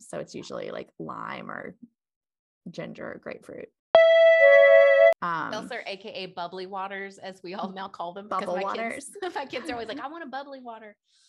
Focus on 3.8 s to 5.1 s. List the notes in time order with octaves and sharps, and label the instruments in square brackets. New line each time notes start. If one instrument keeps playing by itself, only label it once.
[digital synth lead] E5
[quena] C#5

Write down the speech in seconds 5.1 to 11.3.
Um, seltzer, aka bubbly waters, as we all now call them. Bubble my waters. Kids, my kids are always like, I want a bubbly water.